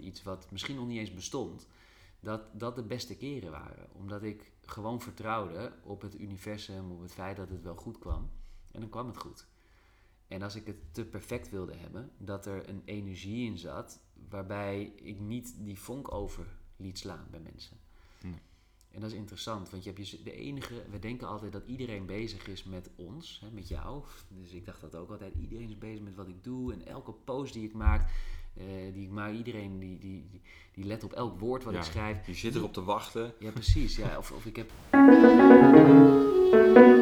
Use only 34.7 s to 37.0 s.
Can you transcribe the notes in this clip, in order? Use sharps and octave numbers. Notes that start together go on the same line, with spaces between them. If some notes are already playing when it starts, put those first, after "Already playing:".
C#4
B3
D#4
E4
B3
C#4 F#4
B3
C#3 G#4
D#3 G#4
C#3 A4
G#4
F#4
A3
B3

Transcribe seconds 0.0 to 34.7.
iets wat misschien nog niet eens bestond, dat dat de beste keren waren. Omdat ik gewoon vertrouwde op het universum, op het feit dat het wel goed kwam. En dan kwam het goed. En als ik het te perfect wilde hebben, dat er een energie in zat waarbij ik niet die vonk over liet slaan bij mensen. En dat is interessant, want je hebt je, de enige, we denken altijd dat iedereen bezig is met ons, hè, met jou. Dus ik dacht dat ook altijd, iedereen is bezig met wat ik doe en elke post die ik maak, uh, die ik maak, iedereen die, die, die, let op elk woord wat ik schrijf. Die zit erop te wachten. Ja, precies. Ja. Of, of ik heb